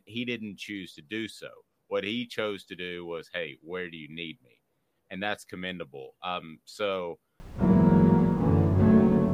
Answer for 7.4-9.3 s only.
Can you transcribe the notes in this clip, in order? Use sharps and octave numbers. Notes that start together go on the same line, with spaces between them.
G1 E2 G#2 E3 F#3 A#3
F#2 A2 D3 E3
F#1 D3 D#3 F#3 A3